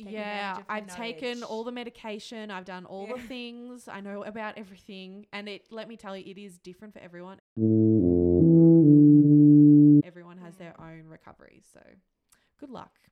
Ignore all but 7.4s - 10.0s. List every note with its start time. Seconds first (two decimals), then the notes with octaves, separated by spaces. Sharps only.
7.57 A2
8.00 F2
8.41 E3
8.82 D3
9.24 D3